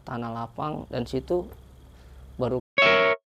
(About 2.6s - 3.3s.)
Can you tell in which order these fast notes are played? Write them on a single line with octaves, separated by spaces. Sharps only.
C#5 E5 A#4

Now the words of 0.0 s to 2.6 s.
tanah lapang dan situ baru